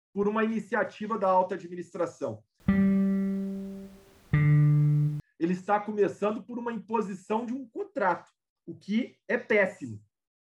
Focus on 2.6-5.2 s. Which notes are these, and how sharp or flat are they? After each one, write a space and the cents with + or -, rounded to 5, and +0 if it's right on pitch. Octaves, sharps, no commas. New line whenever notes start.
G3 -10
D3 +15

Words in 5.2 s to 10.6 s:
Ele está começando por uma imposição de um contrato, o que é péssimo.